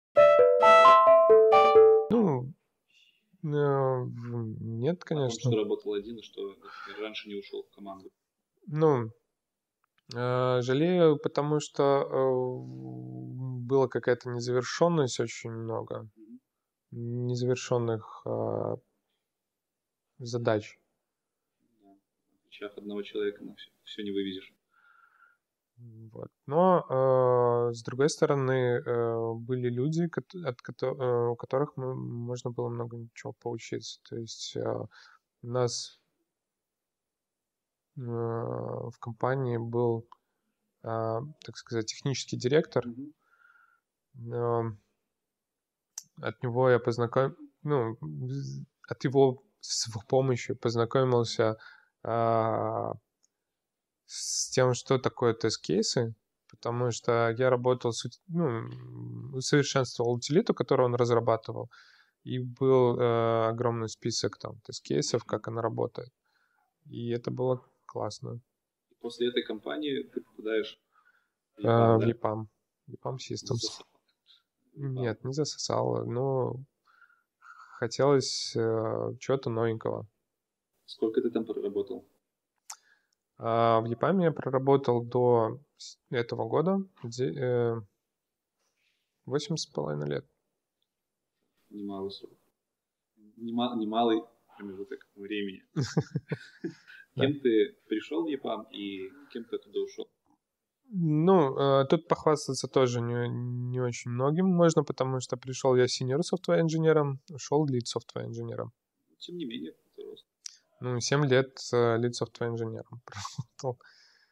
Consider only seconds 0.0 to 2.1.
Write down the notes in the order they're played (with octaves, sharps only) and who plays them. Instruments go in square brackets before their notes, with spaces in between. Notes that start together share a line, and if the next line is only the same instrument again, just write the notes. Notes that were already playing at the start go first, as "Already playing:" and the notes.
[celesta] D5 [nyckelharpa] E5
[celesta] B4
[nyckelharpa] E5 [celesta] A5
[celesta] C6
E5
A4
[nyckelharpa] D5 [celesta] G5
[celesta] A4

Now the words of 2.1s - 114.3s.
Ну, э, нет, конечно. Потому что работал один, и что раньше не ушел в команду. Ну, э, жалею, потому что э, была какая-то незавершенность очень много. Незавершенных задач. Да. В плечах одного человека на все, все не вывезешь. Вот. Но, э, с другой стороны, э, были люди, от, э, у которых мы, можно было много чего поучиться. То есть э, у нас э, в компании был, э, так сказать, технический директор. Mm-hmm. Э, от него я познакомился, ну, от его с его помощью познакомился а, с тем, что такое тест-кейсы, потому что я работал, с, ну, усовершенствовал утилиту, которую он разрабатывал, и был э, огромный список там тест-кейсов, как она работает. И это было классно. После этой кампании ты попадаешь в EPAM, э, да? в EPAM, EPAM Systems. Нет, не засосало, но хотелось э, чего-то новенького. Сколько ты там проработал? А, в Япаме я проработал до этого года э, восемь с половиной лет. Немалый срок. Нема, немалый промежуток времени. Кем ты пришел в Япам и кем ты оттуда ушел? Ну, э, тут похвастаться тоже не, не очень многим можно, потому что пришел я senior software инженером, ушел lead software инженером. Тем не менее. Ну, 7 лет э, lead software инженером проработал.